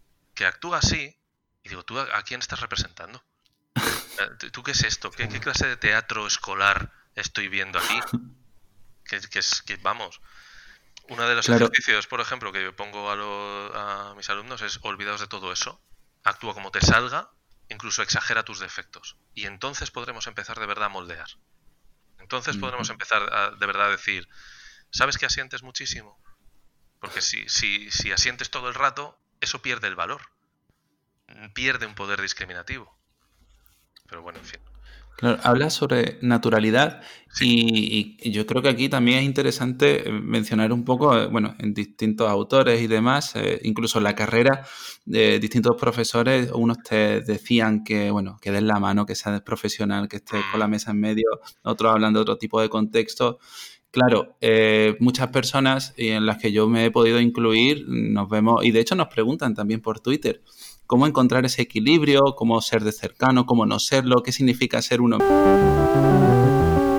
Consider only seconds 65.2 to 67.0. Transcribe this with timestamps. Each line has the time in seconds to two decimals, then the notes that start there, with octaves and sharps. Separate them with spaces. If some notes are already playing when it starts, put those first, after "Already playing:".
Already playing: G4
65.30 D4
65.45 G3
65.61 D2
65.77 E4
65.94 C#3
66.03 G4
66.11 G3 F#4
66.21 F#4
66.27 B2 G4
66.43 C#3
66.60 E2
66.76 C#4